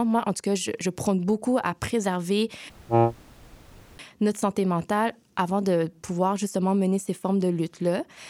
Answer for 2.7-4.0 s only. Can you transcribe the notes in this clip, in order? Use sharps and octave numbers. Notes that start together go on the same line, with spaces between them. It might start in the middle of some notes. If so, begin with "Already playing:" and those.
A#2